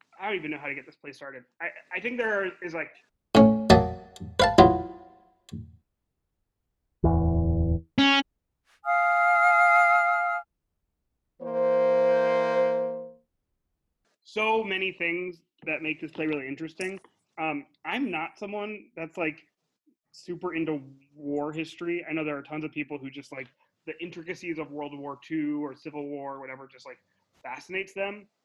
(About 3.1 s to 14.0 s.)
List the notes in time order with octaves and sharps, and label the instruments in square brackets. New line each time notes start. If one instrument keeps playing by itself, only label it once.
[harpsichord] A2 C#4
F#3 A#3 E5 A5 D#6
B4 F5 A5
F#3 B3 E4 F4
[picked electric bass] D1 E2 E3
[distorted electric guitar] C#4
[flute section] F5 G#5 D#6 F6
[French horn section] E3 A#3 C5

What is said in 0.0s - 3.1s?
I don't even know how to get this play started. I, I think there is like